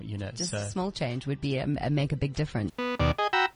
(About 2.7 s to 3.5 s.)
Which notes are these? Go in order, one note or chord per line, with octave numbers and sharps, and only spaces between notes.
B3
D#2 B2 D5
G#4 D#5
F#4 G5 A#5 B5 E6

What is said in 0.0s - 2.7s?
You know, Just so a small change would be a, a make a big difference.